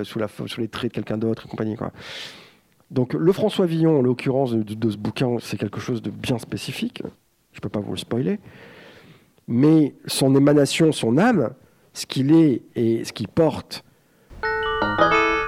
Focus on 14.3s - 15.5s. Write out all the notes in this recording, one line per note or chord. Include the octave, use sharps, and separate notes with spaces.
A4 F#6 A#6
D6 F#7
G#2 A#5 F6
E3 G#4 B4 D#5 D#6 F#6 G#6 A#6
E4 A4 D6 D#7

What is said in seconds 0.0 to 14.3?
sous, la, sous les traits de quelqu'un d'autre et compagnie. Quoi. Donc le François Villon, en l'occurrence de, ce bouquin, c'est quelque chose de bien spécifique. Je ne peux pas vous le spoiler. Mais son émanation, son âme, ce qu'il est et ce qu'il porte,